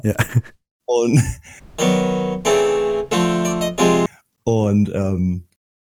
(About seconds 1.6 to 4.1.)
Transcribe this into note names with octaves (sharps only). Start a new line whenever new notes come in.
D#3 F#3 B3 D5
C#3 E3 A3 C4 D5
D3 F3 A3 C4
D5
D#5
C3 F3 G#3 C4 D5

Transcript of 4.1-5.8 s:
und ähm,